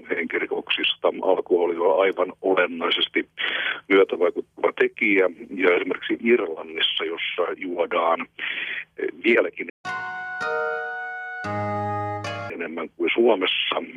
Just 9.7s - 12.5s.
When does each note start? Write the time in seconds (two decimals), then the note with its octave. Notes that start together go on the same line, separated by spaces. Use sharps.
9.85 F#4 F#5 A#5 C6
10.41 A#4 D#5
11.44 G#2 G#4 D#5
12.24 D5 F5 G#5 C#6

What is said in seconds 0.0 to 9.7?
henkirikoksista alkoholi on aivan olennaisesti myötävaikuttava tekijä. Ja esimerkiksi Irlannissa, jossa juodaan vieläkin